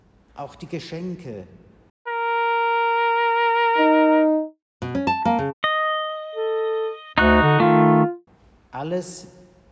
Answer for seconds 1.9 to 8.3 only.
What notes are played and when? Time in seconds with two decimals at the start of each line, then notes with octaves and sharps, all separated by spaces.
2.08 A#4
3.78 D#4
4.82 B2
4.95 C#4
5.07 A5
5.25 A#3
5.39 C#3
5.64 D#5
6.35 A4
7.18 D2 D#4 F#4 F#6
7.43 D3
7.60 D#3 A3 F4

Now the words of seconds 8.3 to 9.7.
alles,